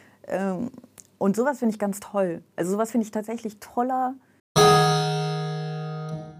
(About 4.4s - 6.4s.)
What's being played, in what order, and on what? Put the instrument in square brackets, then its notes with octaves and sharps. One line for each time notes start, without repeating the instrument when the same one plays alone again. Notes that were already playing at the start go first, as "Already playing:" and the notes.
[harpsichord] D#3 G#4 F#5